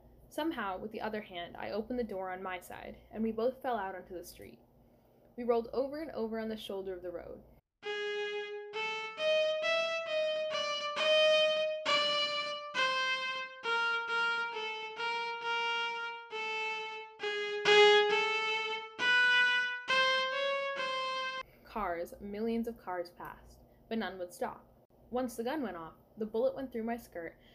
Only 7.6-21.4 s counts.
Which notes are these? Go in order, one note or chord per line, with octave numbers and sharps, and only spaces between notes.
G#4
A4
D#5
E5
D#5
D5
D#5
D5
C5
A#4
A#4
A4
A#4
A#4
A4
G#4
G#4
A4
B4
C5
C#5
C5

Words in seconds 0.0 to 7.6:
Somehow, with the other hand, I opened the door on my side, and we both fell out onto the street. We rolled over and over on the shoulder of the road.